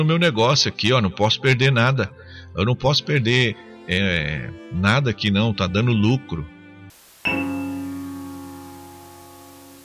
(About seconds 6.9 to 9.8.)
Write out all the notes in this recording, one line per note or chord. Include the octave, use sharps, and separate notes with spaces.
F#2 C#3 F3 E7